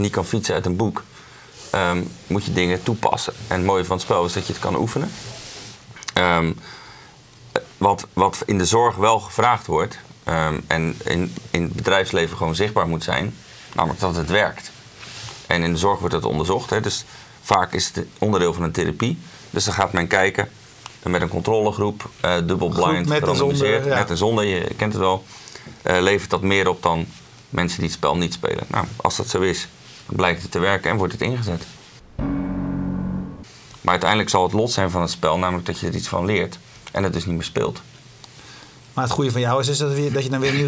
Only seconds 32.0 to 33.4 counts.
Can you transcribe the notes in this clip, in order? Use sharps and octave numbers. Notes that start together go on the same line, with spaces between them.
F#1 D2 G3 C#4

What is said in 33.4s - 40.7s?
Maar uiteindelijk zal het lot zijn van het spel, namelijk dat je er iets van leert en het dus niet meer speelt. Maar het goede van jou is, is dat, je, dat je dan weer een nieuw